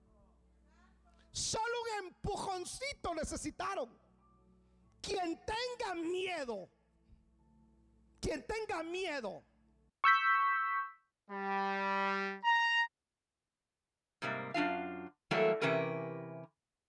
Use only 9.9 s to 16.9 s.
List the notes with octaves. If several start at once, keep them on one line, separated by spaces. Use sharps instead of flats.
C#6 E6 G6 B6
G3
A#5
G#2 C3 G3 A#3
F#2 D4 F4 F5
E3 F#3 G3 A3 A#3 A4
C3 E3 C#4 G4 A#4 B4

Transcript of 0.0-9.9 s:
Solo un empujoncito necesitaron. Quien tenga miedo, quien tenga miedo,